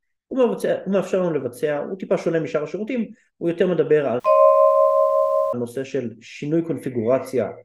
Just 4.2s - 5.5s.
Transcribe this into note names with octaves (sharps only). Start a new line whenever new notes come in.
C#5 D#5 C6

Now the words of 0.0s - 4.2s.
הוא, מבצע, הוא מאפשר לנו לבצע, הוא טיפה שונה משאר השירותים, הוא יותר מדבר על